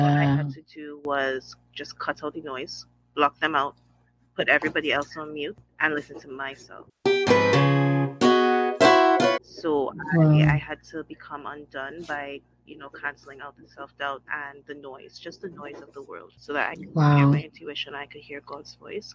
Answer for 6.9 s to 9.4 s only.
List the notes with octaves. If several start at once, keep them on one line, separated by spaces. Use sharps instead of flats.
G4
G#2 F3 C4 B4
C#3 F3 G#4
B3 F#4 G#4 D#5
E4 F#4 A4 C5 E5
F4 B4 C#5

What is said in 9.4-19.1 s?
So wow. I, I had to become undone by you know, canceling out the self doubt and the noise, just the noise of the world, so that I could wow. hear my intuition, I could hear God's voice.